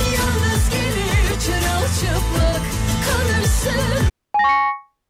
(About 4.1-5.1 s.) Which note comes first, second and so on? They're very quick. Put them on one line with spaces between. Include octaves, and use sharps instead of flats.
G#5 A#6 C#6 C#7